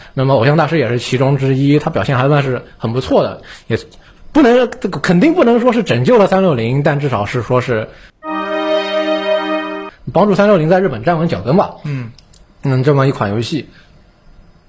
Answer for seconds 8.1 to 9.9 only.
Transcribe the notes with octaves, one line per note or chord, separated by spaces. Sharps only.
G3 D#4 D#5